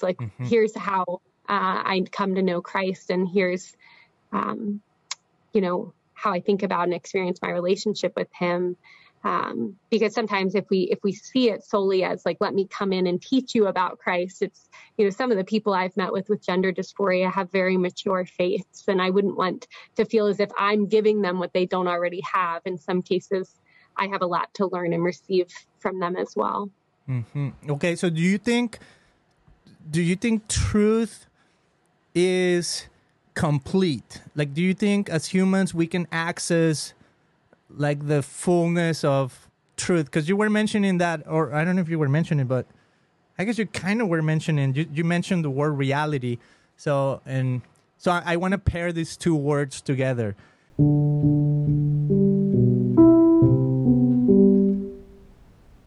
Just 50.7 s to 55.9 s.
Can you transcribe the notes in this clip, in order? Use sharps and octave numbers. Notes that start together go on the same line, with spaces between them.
D3
D3
D3
G3
B2
E4
C3
B3
G3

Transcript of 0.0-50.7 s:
Like, here's how uh, I come to know Christ, and here's, um, you know, how I think about and experience my relationship with Him. Um, because sometimes if we if we see it solely as like let me come in and teach you about Christ, it's you know some of the people I've met with with gender dysphoria have very mature faiths, and I wouldn't want to feel as if I'm giving them what they don't already have. In some cases, I have a lot to learn and receive from them as well. Mm-hmm. Okay, so do you think do you think truth is complete? Like do you think as humans we can access like the fullness of truth? Because you were mentioning that or i don't know if you were mentioning but i guess you kind of were mentioning you, you mentioned the word reality. So and so i, I want to pair these two words together.